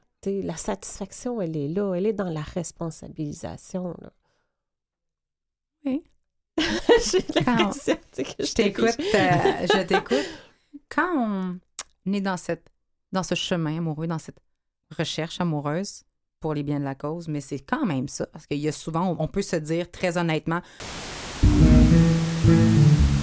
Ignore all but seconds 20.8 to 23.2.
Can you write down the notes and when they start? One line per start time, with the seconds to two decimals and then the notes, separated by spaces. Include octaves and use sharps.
21.43 A#1 F#2 D4
21.58 A1 D2 D#3 B3
21.91 E3
22.44 A2 E3
22.76 D3
22.99 C#2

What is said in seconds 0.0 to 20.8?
T'sais, la satisfaction, elle est là. Elle est dans la responsabilisation. Là. Oui. J'ai l'impression que Je t'écoute, euh, je t'écoute. Quand on est dans, cette, dans ce chemin amoureux, dans cette recherche amoureuse pour les biens de la cause, mais c'est quand même ça, parce qu'il y a souvent, on peut se dire très honnêtement,